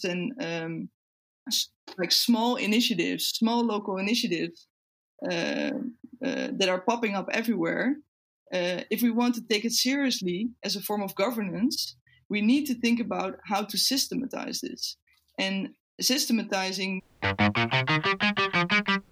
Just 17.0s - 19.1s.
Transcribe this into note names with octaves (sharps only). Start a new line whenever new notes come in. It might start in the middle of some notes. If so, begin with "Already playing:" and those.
G2
G#2
A#2
C3
D#3
G3
G#3
G3
F3
G#3
G3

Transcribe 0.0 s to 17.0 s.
and um, like small initiatives, small local initiatives uh, uh, that are popping up everywhere. Uh, if we want to take it seriously as a form of governance, we need to think about how to systematize this. And systematizing